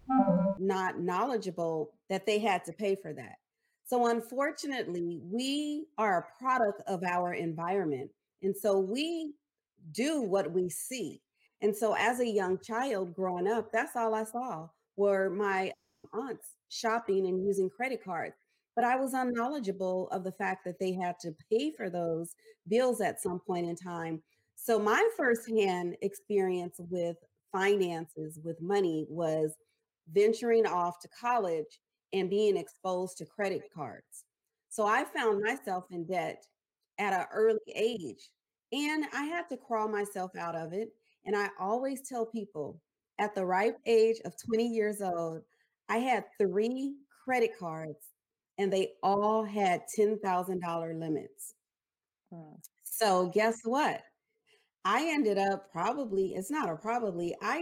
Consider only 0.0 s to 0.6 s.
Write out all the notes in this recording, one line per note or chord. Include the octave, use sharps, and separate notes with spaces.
C4
G3
F3
G3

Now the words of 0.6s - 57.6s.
not knowledgeable that they had to pay for that. So, unfortunately, we are a product of our environment. And so we do what we see. And so, as a young child growing up, that's all I saw were my aunts shopping and using credit cards. But I was unknowledgeable of the fact that they had to pay for those bills at some point in time. So, my firsthand experience with finances, with money, was venturing off to college and being exposed to credit cards. So, I found myself in debt at an early age, and I had to crawl myself out of it. And I always tell people at the ripe age of 20 years old, I had three credit cards and they all had $10,000 limits. Hmm. So, guess what? I ended up probably, it's not a probably, I